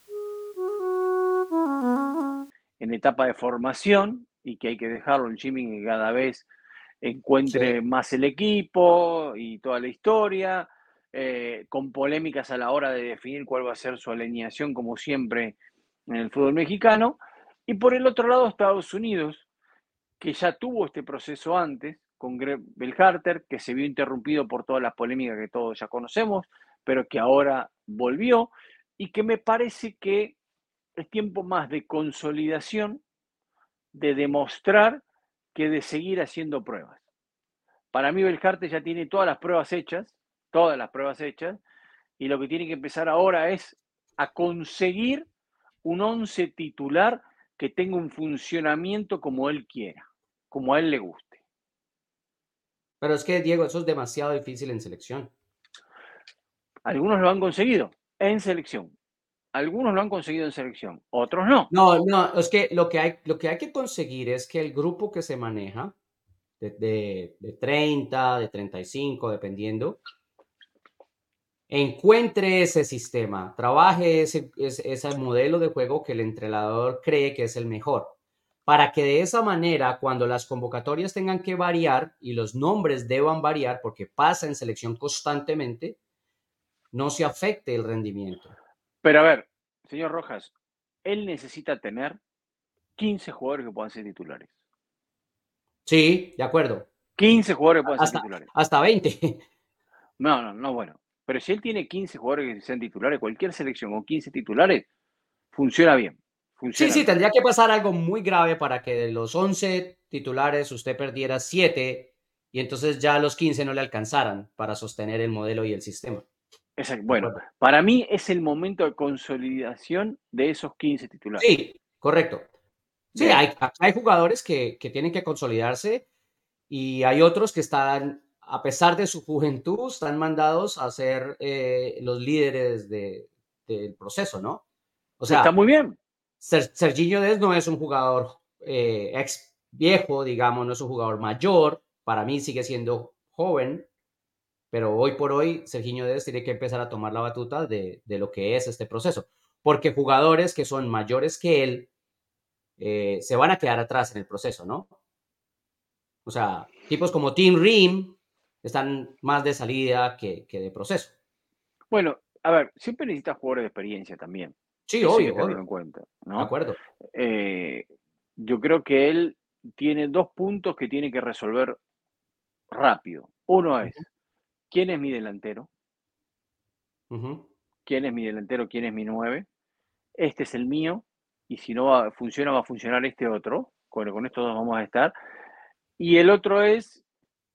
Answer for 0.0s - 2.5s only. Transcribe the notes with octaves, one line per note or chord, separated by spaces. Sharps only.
G#4
F#4
G#4
F#4
E4
C#4
B3
C#4
E4
C#4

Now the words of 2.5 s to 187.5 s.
en etapa de formación y que hay que dejarlo el Jimmy que cada vez encuentre más el equipo y toda la historia, eh, con polémicas a la hora de definir cuál va a ser su alineación, como siempre en el fútbol mexicano. Y por el otro lado, Estados Unidos, que ya tuvo este proceso antes, con Greg Belharter, que se vio interrumpido por todas las polémicas que todos ya conocemos, pero que ahora volvió, y que me parece que es tiempo más de consolidación, de demostrar que de seguir haciendo pruebas. Para mí Belcarte ya tiene todas las pruebas hechas, todas las pruebas hechas, y lo que tiene que empezar ahora es a conseguir un once titular que tenga un funcionamiento como él quiera, como a él le guste. Pero es que, Diego, eso es demasiado difícil en selección. Algunos lo han conseguido en selección. Algunos lo han conseguido en selección, otros no. No, no, es que lo que hay, lo que, hay que conseguir es que el grupo que se maneja, de, de, de 30, de 35, dependiendo, encuentre ese sistema, trabaje ese, ese, modelo de juego que el entrenador cree que es el mejor, para que de esa manera, cuando las convocatorias tengan que variar y los nombres deban variar, porque pasa en selección constantemente, no se afecte el rendimiento. Pero a ver, señor Rojas, él necesita tener 15 jugadores que puedan ser titulares. Sí, de acuerdo. 15 jugadores que puedan ser titulares. Hasta 20. No, no, no, bueno. Pero si él tiene 15 jugadores que sean titulares, cualquier selección con 15 titulares, funciona bien. sí, sí, tendría que pasar algo muy grave para que de los 11 titulares usted perdiera 7 y entonces ya los 15 no le alcanzaran para sostener el modelo y el sistema. Bueno, para mí es el momento de consolidación de esos 15 titulares. Sí, correcto. Sí, hay, hay, jugadores que, que, tienen que consolidarse y hay otros que están, a pesar de su juventud, están mandados a ser eh, los líderes de, del proceso, ¿no? O sea, está muy bien. Ser, Serginho Dez no es un jugador eh, ex viejo, digamos, no es un jugador mayor. Para mí sigue siendo joven, pero hoy por hoy, Serginho Dez tiene que empezar a tomar la batuta de, lo que es este proceso. Porque jugadores que son mayores que él eh, se van a quedar atrás en el proceso, ¿no? O sea, tipos como Tim Ream están más de salida que, de proceso. Bueno, a ver, siempre necesitas jugadores de experiencia también. Sí, obvio, obvio. En cuenta, ¿no? De acuerdo. Eh, yo creo que él tiene dos puntos que tiene que resolver rápido. Uno es ¿Quién es mi delantero? ¿Quién es mi delantero? ¿Quién es mi nueve? Este es el mío. Y si no funciona, va a funcionar este otro. Bueno, con estos dos vamos a estar. Y el otro es